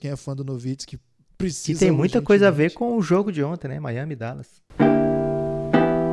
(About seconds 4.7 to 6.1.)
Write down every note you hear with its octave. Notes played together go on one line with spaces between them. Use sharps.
D3 A#3 E4 G4
E3 B3 E4 G4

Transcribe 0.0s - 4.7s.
Quem é fã do Novitsky precisa. Que tem muita coisa a ver com o jogo de ontem, né? Miami e Dallas.